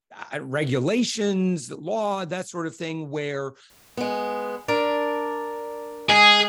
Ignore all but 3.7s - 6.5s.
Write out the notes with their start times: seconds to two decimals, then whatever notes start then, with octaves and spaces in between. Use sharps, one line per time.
3.97 G#3 B3
4.68 D4 A#4 D5
6.09 G#3 G#4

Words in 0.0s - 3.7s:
regulations, law, that sort of thing, where